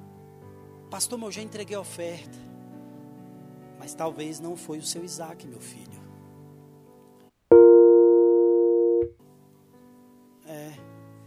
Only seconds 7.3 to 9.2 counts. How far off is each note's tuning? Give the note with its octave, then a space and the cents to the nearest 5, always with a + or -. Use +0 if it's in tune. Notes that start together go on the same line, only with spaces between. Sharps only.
F4 -10 A#4 +0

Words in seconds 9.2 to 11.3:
É.